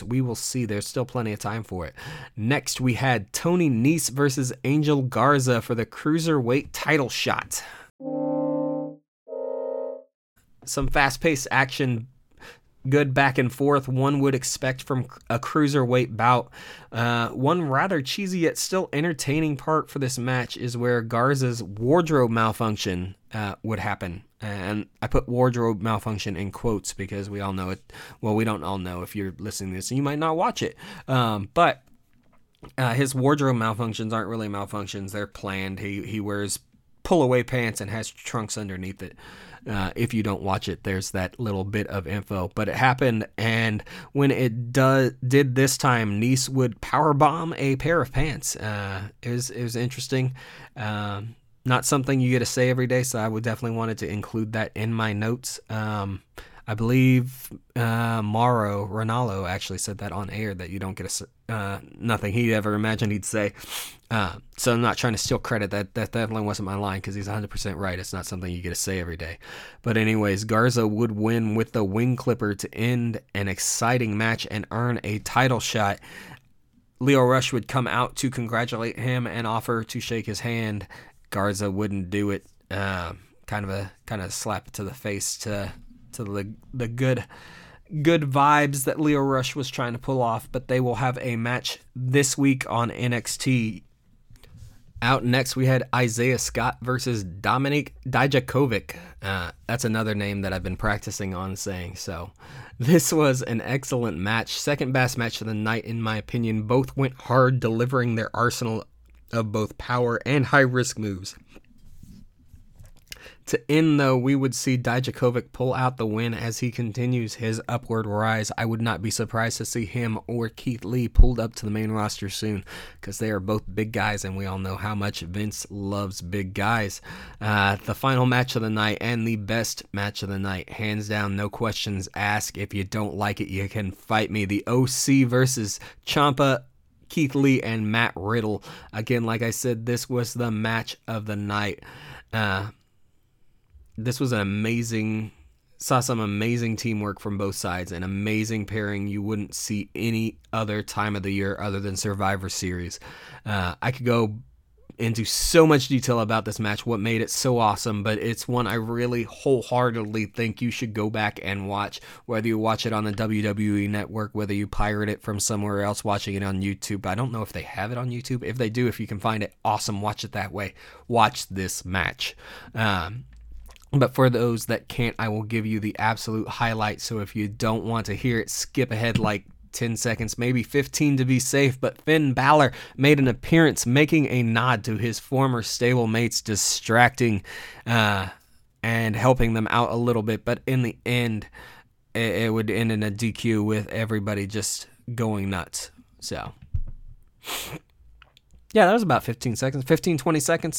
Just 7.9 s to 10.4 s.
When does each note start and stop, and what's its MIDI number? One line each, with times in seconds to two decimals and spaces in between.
8.02 8.90 51
8.02 8.90 60
8.02 8.90 62
9.29 9.97 60
9.29 9.97 69
9.29 9.97 70
9.29 9.97 72
9.29 9.97 73
9.29 9.97 75